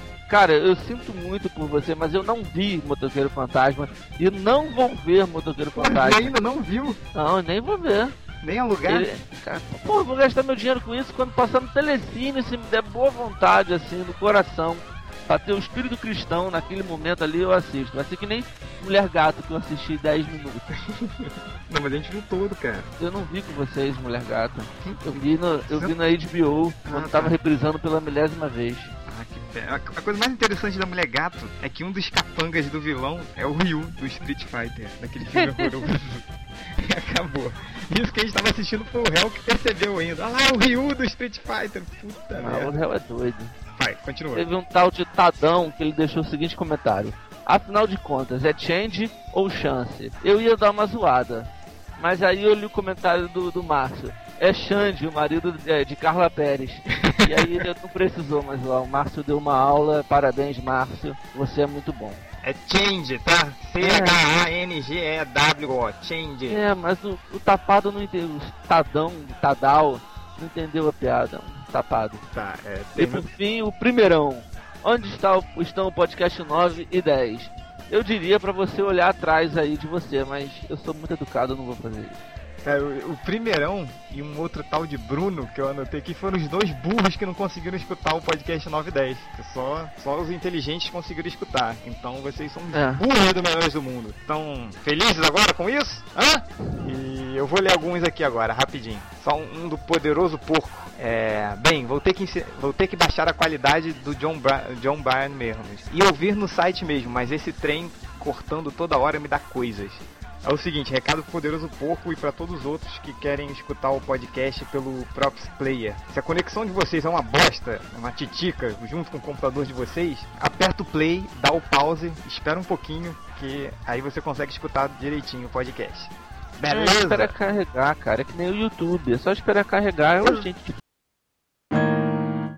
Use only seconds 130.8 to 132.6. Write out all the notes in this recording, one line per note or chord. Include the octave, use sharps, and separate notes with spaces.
A2 D#3 A#3 D#5 G#6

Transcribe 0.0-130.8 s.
Cara, eu sinto muito por você, mas eu não vi Motoqueiro Fantasma e não vou ver Motoqueiro Fantasma. ainda não viu? Não, nem vou ver. Nem alugar? Ele, cara, pô, vou gastar meu dinheiro com isso quando passar no telecine, se me der boa vontade, assim, no coração. Pra ter o espírito cristão naquele momento ali, eu assisto. Vai ser que nem Mulher Gato que eu assisti 10 minutos. Não, mas a gente viu todo, cara. Eu não vi com vocês, Mulher Gata. Eu vi, no, eu vi na HBO, quando Ah, tava tá. reprisando pela milésima vez. Ah, que pena. A coisa mais interessante da Mulher Gato é que um dos capangas do vilão é o Ryu do Street Fighter, daquele filme horroroso. e acabou. Isso que a gente tava assistindo foi o réu que percebeu ainda. Olha lá, o Ryu do Street Fighter. Puta Ah, o merda. réu é doido. Vai, continua. Teve um tal de Tadão que ele deixou o seguinte comentário. Afinal de contas, é change ou chance? Eu ia dar uma zoada. Mas aí eu li o comentário do, do Márcio. É Xande, o marido é, de Carla Pérez. E aí ele não precisou mais zoar. O Márcio deu uma aula. Parabéns, Márcio. Você é muito bom. É Change, tá? C-H-A-N-G-E-W-O. Change. É, mas o, o tapado não entendeu. O Tadão, Tadal, não entendeu a piada. Tapado. Tá, é. E Tem... por fim, o primeirão. Onde está o, estão o podcast 9 e 10? Eu diria pra você olhar atrás aí de você, mas eu sou muito educado, eu não vou fazer isso. É, o, o primeirão e um outro tal de Bruno que eu anotei aqui foram os dois burros que não conseguiram escutar o podcast 910. Que só, só os inteligentes conseguiram escutar. Então vocês são os É. burros do melhores do mundo. Estão felizes agora com isso? Hã? E eu vou ler alguns aqui agora, rapidinho. Só um, um do poderoso porco. É, bem, vou ter, que, vou ter que baixar a qualidade do John, John Bryan mesmo. E ouvir no site mesmo, mas esse trem cortando toda hora me dá coisas. É o seguinte, recado pro Poderoso Porco e para todos os outros que querem escutar o podcast pelo Props Player. Se a conexão de vocês é uma bosta, uma titica, junto com o computador de vocês, aperta o play, dá o pause, espera um pouquinho, que aí você consegue escutar direitinho o podcast. É, Beleza? espera carregar, cara. É que nem o YouTube. É só esperar carregar. É gente de